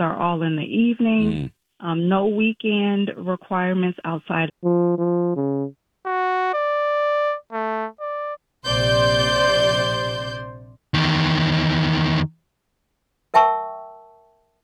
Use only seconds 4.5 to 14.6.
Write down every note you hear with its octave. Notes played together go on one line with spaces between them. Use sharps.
F3
F3
C#3
F#4
D5
A3
D5
A#1 C3 C5 D5 C6 G6
E2 D#3
A#4 E5 G5 A5 C#6 E6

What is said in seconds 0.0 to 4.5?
are all in the evening, um, no weekend requirements outside